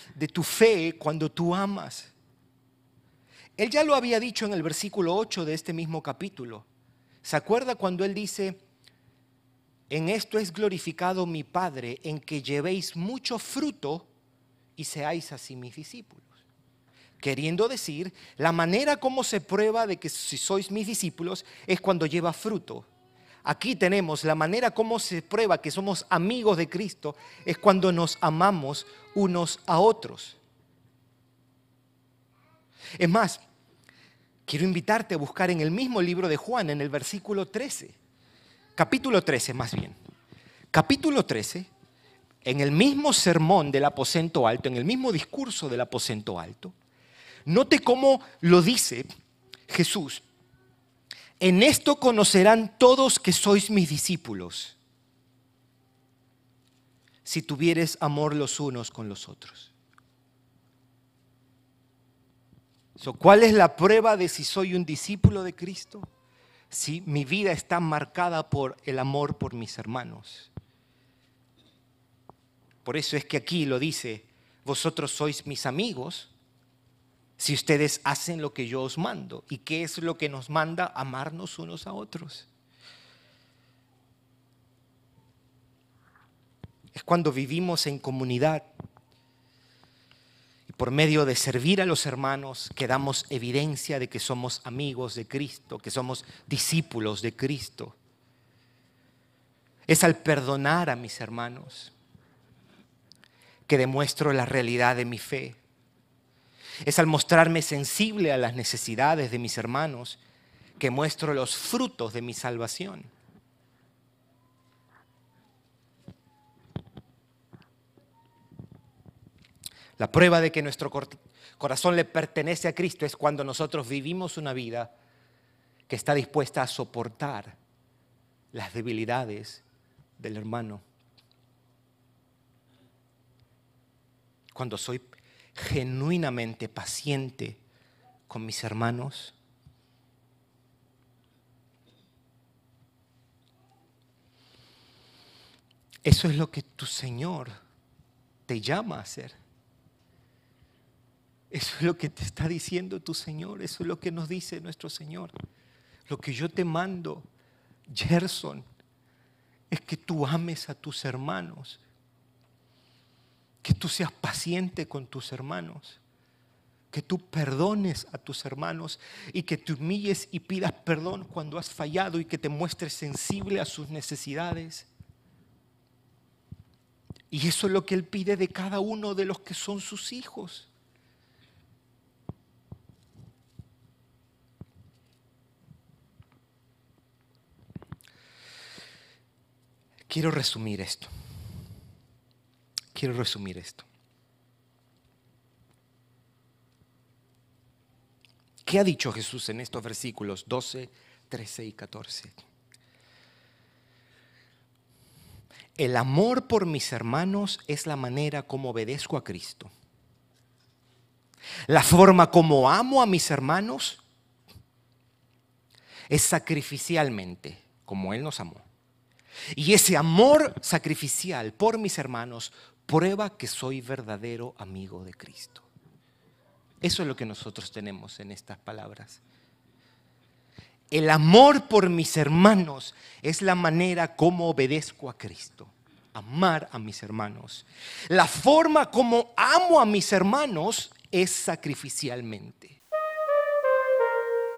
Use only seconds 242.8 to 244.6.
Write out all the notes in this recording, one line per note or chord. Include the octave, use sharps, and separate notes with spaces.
D#5
D5
C5
A#4